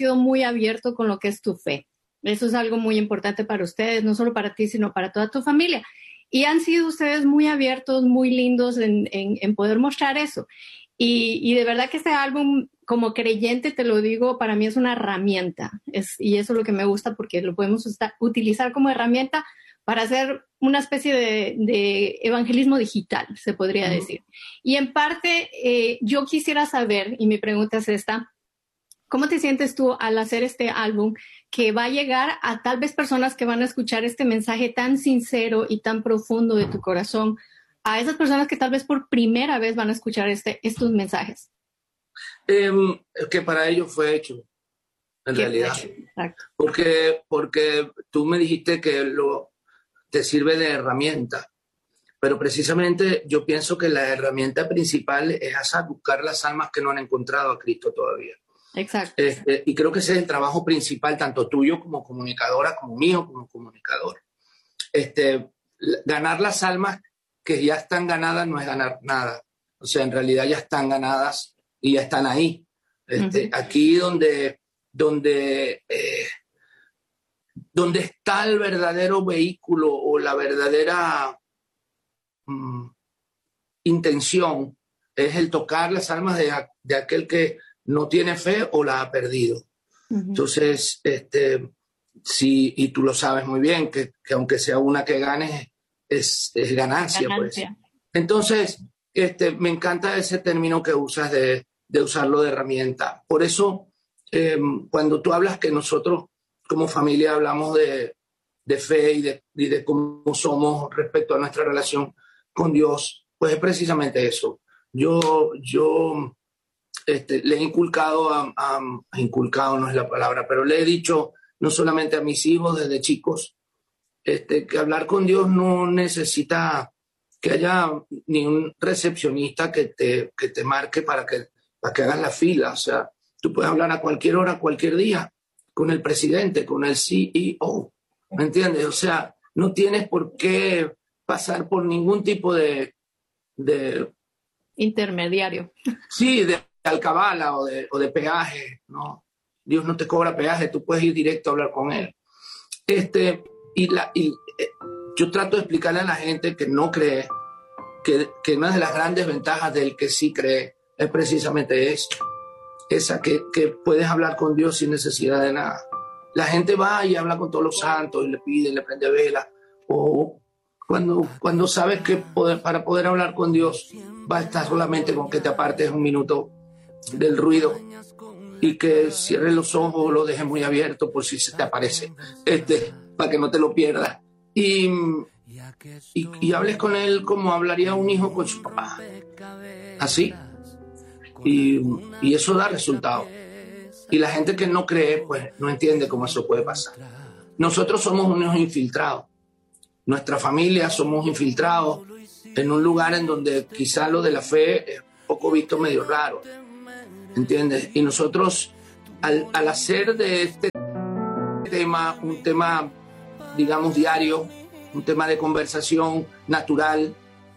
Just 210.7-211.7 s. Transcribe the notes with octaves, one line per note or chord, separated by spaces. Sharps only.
B2 D5
F#3 F#5
A3 A4
B2 A4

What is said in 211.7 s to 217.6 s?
tema un tema, digamos, diario, un tema de conversación natural,